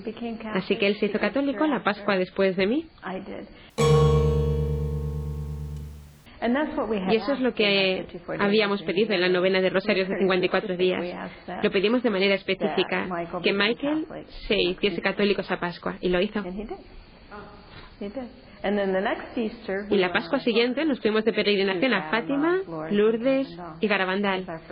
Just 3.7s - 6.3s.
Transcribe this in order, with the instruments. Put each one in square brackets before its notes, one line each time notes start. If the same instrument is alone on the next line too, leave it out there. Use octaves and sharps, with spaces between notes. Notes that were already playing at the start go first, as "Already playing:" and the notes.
[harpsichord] D2 D#3 C#6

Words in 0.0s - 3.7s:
Así que él se hizo católico la Pascua después de mí.